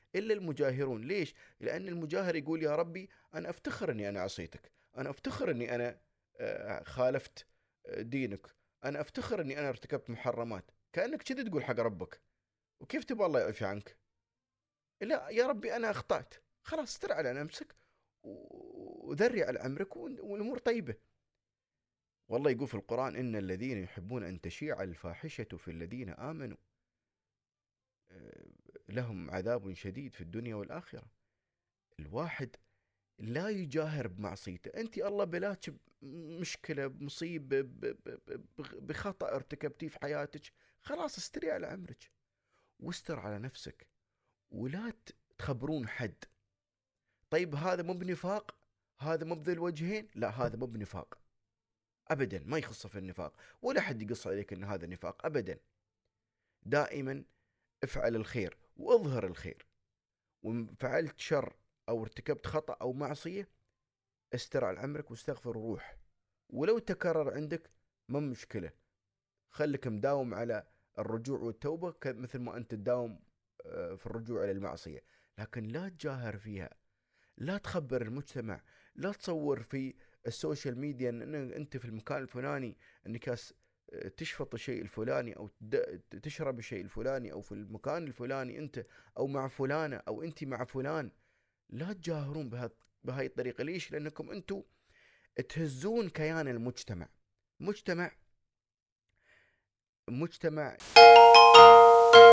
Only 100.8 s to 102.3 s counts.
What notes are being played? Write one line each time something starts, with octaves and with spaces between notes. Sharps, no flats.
A#4 F5 G#5
A#5
G#5 C6
A#4 F5 A#5 D#6
A#4 F5 C6 F6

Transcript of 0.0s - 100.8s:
إلا المجاهرون. ليش؟ لأن المجاهر يقول يا ربي أنا أفتخر أني أنا عصيتك. أنا أفتخر أني أنا آه، خالفت آه، دينك. أنا أفتخر أني أنا ارتكبت محرمات. كأنك كذي تقول حق ربك. وكيف تبغى الله يعفي عنك؟ لا يا ربي أنا أخطأت. خلاص استر على نفسك وذري على عمرك والأمور طيبة. والله يقول في القرآن إن الذين يحبون أن تشيع الفاحشة في الذين آمنوا. آه، لهم عذاب شديد في الدنيا والآخرة. الواحد لا يجاهر بمعصيته. أنت الله بلاك مشكلة بمصيبة بخطأ ارتكبتيه في حياتك خلاص استري على عمرك واستر على نفسك. ولا تخبرون حد. طيب هذا مو بنفاق؟ هذا مو بذي الوجهين؟ لا هذا مو بنفاق. ابدا ما يخصه في النفاق. ولا حد يقص عليك إن هذا نفاق ابدا. دائما افعل الخير واظهر الخير. وإن فعلت شر أو ارتكبت خطأ أو معصية استر على عمرك واستغفر وروح ولو تكرر عندك ما مشكلة. خليك مداوم على الرجوع والتوبة مثل ما أنت تداوم آه، في الرجوع إلى المعصية. لكن لا تجاهر فيها. لا تخبر المجتمع. لا تصور في ال social media إن أنت في المكان الفلاني إنك تشفط الشيء الفلاني أو تشرب الشيء الفلاني أو في المكان الفلاني أنت أو مع فلانة أو أنت مع فلان. لا تجاهرون بهاي الطريقة. ليش؟ لأنكم أنتم تهزون كيان المجتمع. مجتمع مجتمع